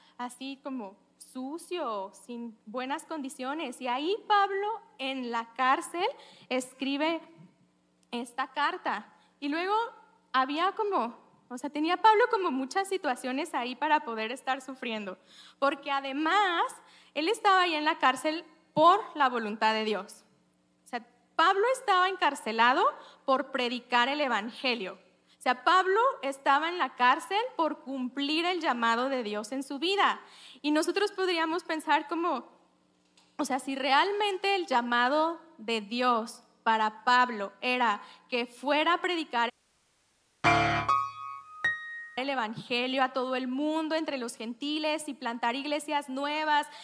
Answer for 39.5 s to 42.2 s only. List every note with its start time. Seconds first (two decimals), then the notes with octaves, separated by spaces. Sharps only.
40.44 D2 A2 F5 D7
40.89 C#6 D#6
41.64 A#6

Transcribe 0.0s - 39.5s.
así como sucio, sin buenas condiciones. Y ahí Pablo en la cárcel escribe esta carta. Y luego había como o sea, tenía Pablo como muchas situaciones ahí para poder estar sufriendo, porque además él estaba ahí en la cárcel por la voluntad de Dios. O sea, Pablo estaba encarcelado por predicar el Evangelio. O sea, Pablo estaba en la cárcel por cumplir el llamado de Dios en su vida. Y nosotros podríamos pensar como, o sea, si realmente el llamado de Dios para Pablo era que fuera a predicar